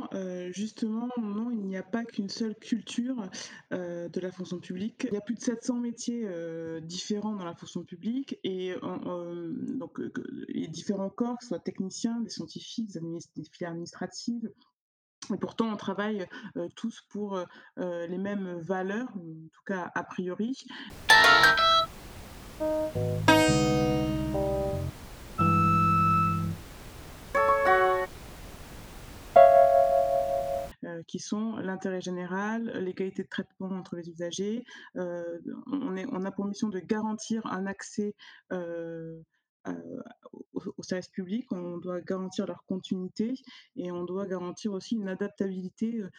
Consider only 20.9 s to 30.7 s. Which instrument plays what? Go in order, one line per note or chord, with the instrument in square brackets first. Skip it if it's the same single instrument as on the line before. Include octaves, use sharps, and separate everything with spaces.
[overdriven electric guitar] E4 A#4 [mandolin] A5
[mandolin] A3 F5
G6
[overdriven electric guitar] E5
[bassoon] D#4
[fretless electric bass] G#1 [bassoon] B2
[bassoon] B3 [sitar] D#4
[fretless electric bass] C2 D3 G#3
[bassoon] G3
[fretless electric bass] F1
[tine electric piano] G2 E3 G#3 [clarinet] E6
[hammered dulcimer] A4 C#5
C#6
F#4 F#5
[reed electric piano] C#5 E5 F5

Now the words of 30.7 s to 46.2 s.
qui sont l'intérêt général, l'égalité de traitement entre les usagers. on, a pour mission de garantir un accès au, au, service public, on doit garantir leur continuité et on doit garantir aussi une adaptabilité